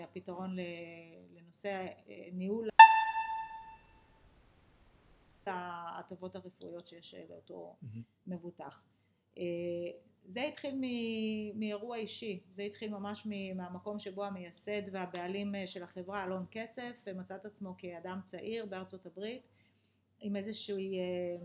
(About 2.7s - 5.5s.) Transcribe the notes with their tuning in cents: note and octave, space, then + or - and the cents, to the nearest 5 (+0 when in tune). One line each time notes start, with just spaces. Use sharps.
A5 +20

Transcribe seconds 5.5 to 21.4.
ההטבות הרפואיות שיש לאותו mm-hmm. מבוטח. זה התחיל מאירוע אישי, זה התחיל ממש מהמקום שבו המייסד והבעלים של החברה, אלון קצף, מצא את עצמו כאדם צעיר בארצות הברית עם איזשהו,